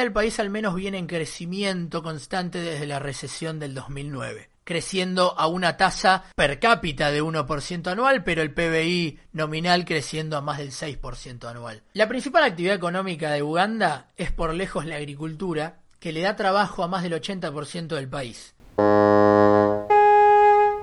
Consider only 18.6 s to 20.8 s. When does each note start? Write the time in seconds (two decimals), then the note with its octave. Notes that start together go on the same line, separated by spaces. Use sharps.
18.78 G#2
19.90 G#4